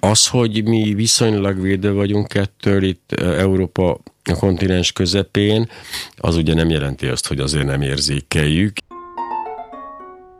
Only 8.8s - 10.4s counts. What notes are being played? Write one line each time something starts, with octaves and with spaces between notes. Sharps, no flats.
F4
F4 A#5
A5
A4 F#5
F5
C#4 D#5
F#4